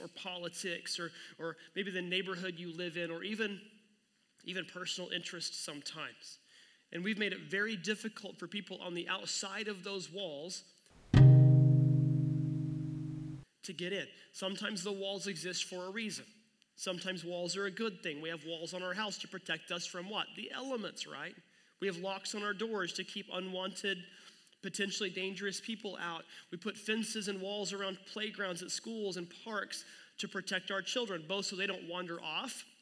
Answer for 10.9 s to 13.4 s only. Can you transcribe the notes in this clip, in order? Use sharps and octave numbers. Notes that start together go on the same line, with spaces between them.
C3 D#3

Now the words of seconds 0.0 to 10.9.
or politics or, or maybe the neighborhood you live in or even, even personal interest sometimes. And we've made it very difficult for people on the outside of those walls